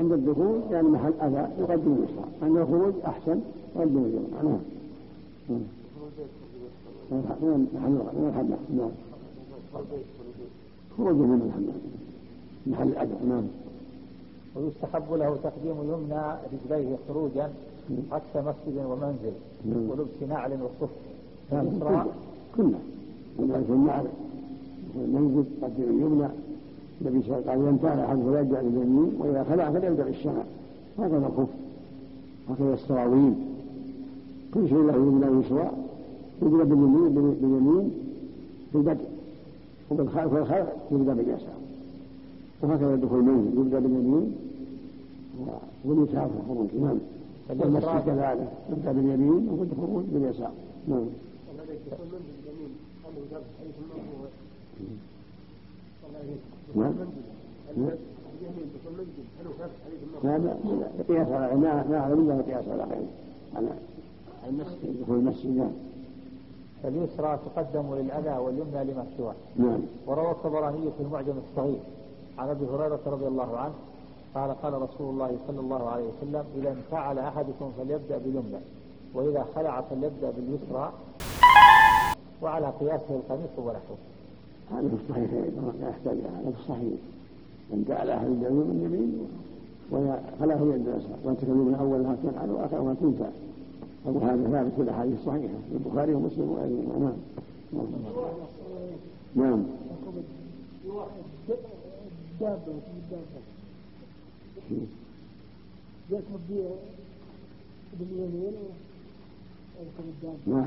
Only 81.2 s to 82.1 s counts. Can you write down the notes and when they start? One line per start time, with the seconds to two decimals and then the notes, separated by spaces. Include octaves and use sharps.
81.43 B5
81.49 C6
81.56 G#5
81.62 B5
81.68 A5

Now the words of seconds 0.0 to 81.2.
عند الدخول يعني محل أذى يقدم اليسرى. عند الخروج أحسن يقدم اليمنى. نعم. نعم. محل من الحمام نعم. خروج من الحمام محل الأذى نعم ويستحب له تقديم يمنى رجليه خروجا عكس مسجد ومنزل نعم. ولبس نعل وصف. نعم اليسرى كنا كنا في النعل المنزل قدم اليمنى النبي صلى الله عليه وسلم قال أحد فلا يرجع لليمين وإذا خلع فليرجع للشمال. هكذا الخف هكذا السراويل. كل شيء له يمنى يسرى يبدأ باليمين باليمين في البدء والخلف يبدأ باليسار وهكذا دخول المنزل يبدأ باليمين واليسار في الخروج. نعم. والمسجد كذلك. يبدأ باليمين وفي الخروج باليسار نعم. نعم. لا لا قياس على ما ما أعلم إلا قياس على غيره على المسجد. دخول المسجد. نعم. اليسرى تقدم للأذى واليمنى لما سواه. نعم. وروى الطبراني في المعجم الصغير عن أبي هريرة رضي الله عنه قال قال رسول الله صلى الله عليه وسلم إذا انفعل أحدكم فليبدأ باليمنى وإذا خلع فليبدأ باليسرى